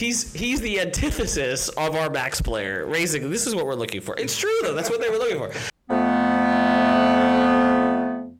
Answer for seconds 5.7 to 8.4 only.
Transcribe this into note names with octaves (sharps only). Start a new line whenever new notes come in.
F2 A3 B3